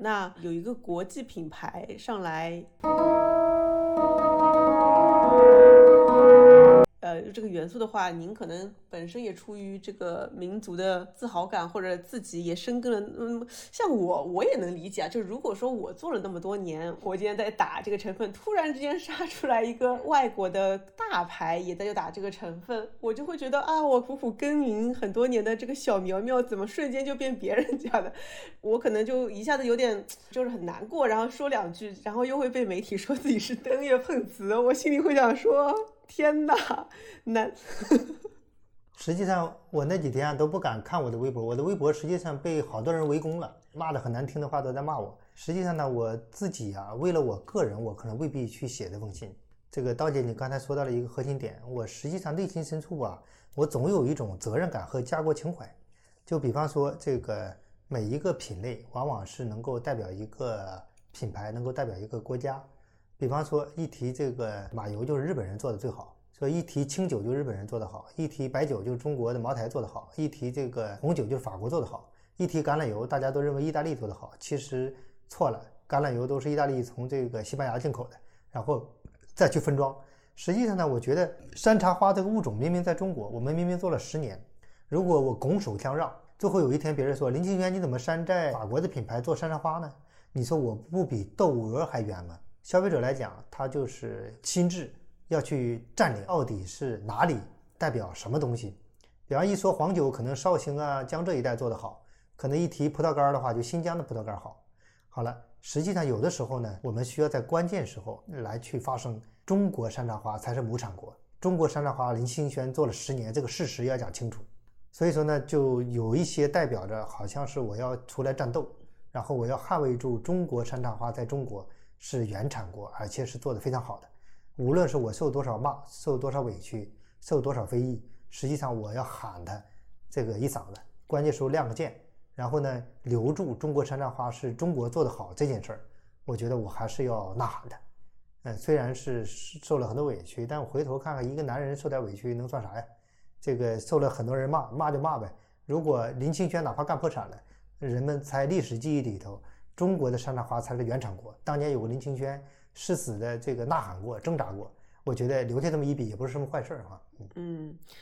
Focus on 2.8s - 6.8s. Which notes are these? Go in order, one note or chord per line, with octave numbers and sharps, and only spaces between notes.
D#4
E4
D#4
D#4
D#4
D#4
C#4
C#4
E4
D#4
B3
A#3
B3
D#4
D#4
B3
C#4
B3
D#3
F#3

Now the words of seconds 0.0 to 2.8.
那有一个国际品牌上来。